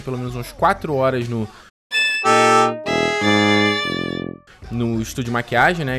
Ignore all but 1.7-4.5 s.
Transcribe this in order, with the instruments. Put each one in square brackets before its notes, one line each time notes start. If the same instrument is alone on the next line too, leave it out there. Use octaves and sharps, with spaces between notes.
[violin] A6 E7
[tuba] A#2 [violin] D#4 [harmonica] G4 A4
[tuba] E1 [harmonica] G#4 [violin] E5
[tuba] G#2 [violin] D5 A6
[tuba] F1